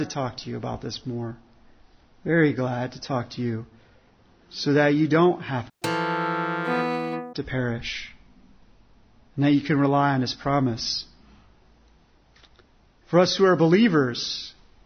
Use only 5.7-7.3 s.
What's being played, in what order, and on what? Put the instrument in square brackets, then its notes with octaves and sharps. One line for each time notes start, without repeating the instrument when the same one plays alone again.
[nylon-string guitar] E3 [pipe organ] F3 [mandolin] A4
[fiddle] B3